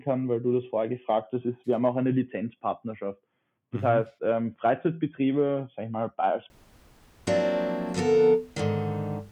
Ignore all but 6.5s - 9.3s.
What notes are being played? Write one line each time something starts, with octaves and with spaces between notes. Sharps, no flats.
F3 F#3 A#3 C4 D4 E4
F2 D3 B3 A4 A#4
G#2 D3 D#3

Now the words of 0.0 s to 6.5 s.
kann, weil du das vorher gefragt hast, ist, wir haben auch eine Lizenzpartnerschaft. Das mhm. heißt, ähm, Freizeitbetriebe, sag ich mal als